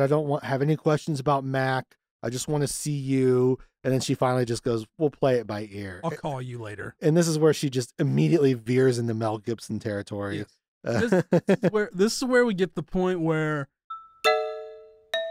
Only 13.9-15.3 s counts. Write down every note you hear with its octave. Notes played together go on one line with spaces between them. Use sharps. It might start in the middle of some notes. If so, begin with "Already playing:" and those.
Already playing: E6
A4 D#5 F#5 E6 E7
E5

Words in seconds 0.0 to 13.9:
I don't want have any questions about Mac. I just want to see you. And then she finally just goes, "We'll play it by ear." I'll call you later. And this is where she just immediately veers into Mel Gibson territory. Yes. This- this is where this is where we get the point where